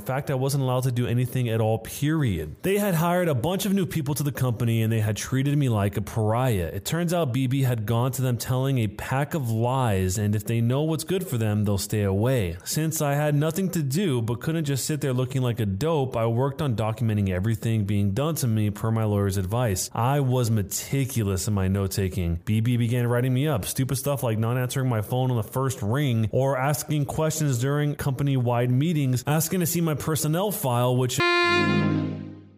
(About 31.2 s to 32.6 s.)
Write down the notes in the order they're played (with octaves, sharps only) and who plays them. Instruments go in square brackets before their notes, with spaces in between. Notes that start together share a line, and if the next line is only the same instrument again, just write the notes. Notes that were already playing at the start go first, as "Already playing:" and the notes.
Already playing: [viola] F4
[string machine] G2 D#3 G#3 C4 D#4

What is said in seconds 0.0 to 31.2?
In fact, I wasn't allowed to do anything at all, period. They had hired a bunch of new people to the company and they had treated me like a pariah. It turns out BB had gone to them telling a pack of lies, and if they know what's good for them, they'll stay away. Since I had nothing to do but couldn't just sit there looking like a dope, I worked on documenting everything being done to me per my lawyer's advice. I was meticulous in my note taking. BB began writing me up, stupid stuff like not answering my phone on the first ring or asking questions during company wide meetings, asking to see my personnel file, which